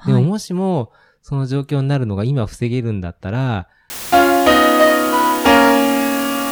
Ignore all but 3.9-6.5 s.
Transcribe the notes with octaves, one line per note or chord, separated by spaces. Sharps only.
C#4 F4 F5
B3 D#4 D#5
D#5
B4
A#3 C#4 A#4